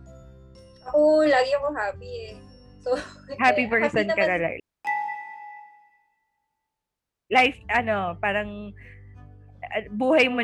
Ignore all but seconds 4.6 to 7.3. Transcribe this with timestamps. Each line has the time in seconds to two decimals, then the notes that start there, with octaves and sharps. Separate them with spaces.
4.85 G#5 A5 B6